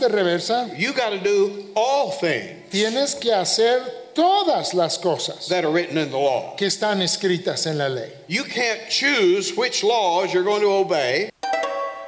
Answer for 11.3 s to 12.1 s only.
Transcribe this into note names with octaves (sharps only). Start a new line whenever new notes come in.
G5
E5
C#5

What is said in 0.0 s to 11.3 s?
de reversa. You got to do all things Tienes que hacer todas las cosas that are written in the law. que están escritas en la ley. You can't choose which laws you're going to obey